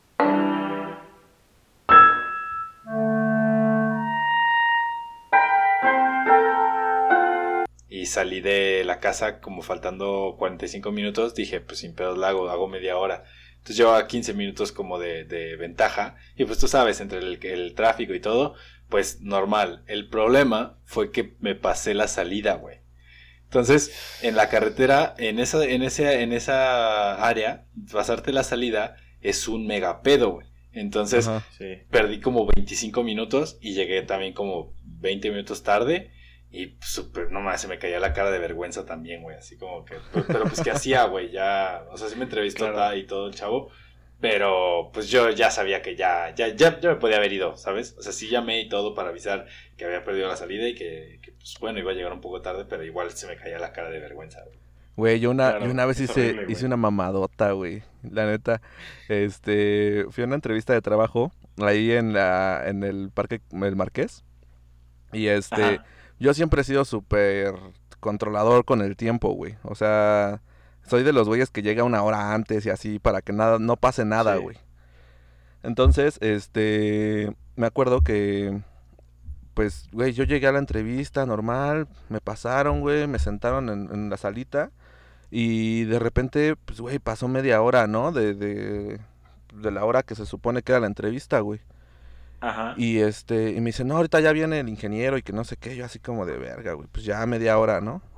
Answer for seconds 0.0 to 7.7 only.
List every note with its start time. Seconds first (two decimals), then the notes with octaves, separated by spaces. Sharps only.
0.20 E3 G3 D4
1.89 E6 G#6
2.84 D3 A3
3.92 A#5
5.32 A#4 G5 B5
5.82 C4 C5 C6
6.26 A4 A#4 G5
7.10 F4 F#5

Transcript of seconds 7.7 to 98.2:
y salí de la casa como faltando 45 minutos. Dije, pues, sin pedos la hago, hago media hora. Entonces llevaba 15 minutos como de, de ventaja. Y pues tú sabes, entre el, el tráfico y todo, pues normal. El problema fue que me pasé la salida, güey. Entonces, en la carretera, en esa, en ese, en esa área, pasarte la salida es un megapedo, güey. Entonces, Ajá. Sí. perdí como 25 minutos y llegué también como 20 minutos tarde. Y súper, no más, se me caía la cara de vergüenza también, güey. Así como que, pero, pero, pues, ¿qué hacía, güey? Ya, o sea, sí me entrevistó Claro. y todo el chavo. Pero, pues yo ya sabía que ya, ya, ya, ya me podía haber ido, ¿sabes? O sea, sí llamé y todo para avisar que había perdido la salida y que, que, pues bueno, iba a llegar un poco tarde, pero igual se me caía la cara de vergüenza, güey. Güey, yo una, Claro, yo una vez hice, horrible, hice una mamadota, güey. La neta. Este, fui a una entrevista de trabajo ahí en la, en el parque, el Marqués. Y este, Ajá. Yo siempre he sido súper controlador con el tiempo, güey. O sea, soy de los güeyes que llega una hora antes y así para que nada, no pase nada, Sí. güey. Entonces, este, me acuerdo que, pues, güey, yo llegué a la entrevista normal, me pasaron, güey, me sentaron en, en la salita y de repente, pues, güey, pasó media hora, ¿no? De, de, de la hora que se supone que era la entrevista, güey. Ajá. Y este, y me dice, no, ahorita ya viene el ingeniero y que no sé qué, yo así como de verga, güey, pues ya media hora, ¿no?